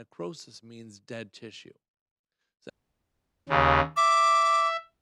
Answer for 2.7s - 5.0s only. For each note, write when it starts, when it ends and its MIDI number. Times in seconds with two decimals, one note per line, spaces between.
3.49 3.80 39
3.49 3.80 49
3.97 4.77 76
3.97 4.68 86